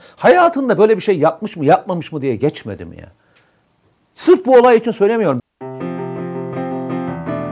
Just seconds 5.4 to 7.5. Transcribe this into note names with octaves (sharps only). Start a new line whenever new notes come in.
C3
F3 C4
C3
F3 C4
C3
F3 C4
C3
F3 C4
E2
B2 A3 D4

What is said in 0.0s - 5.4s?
Hayatında böyle bir şey yapmış mı yapmamış mı diye geçmedi mi ya? Sırf bu olay için söylemiyorum.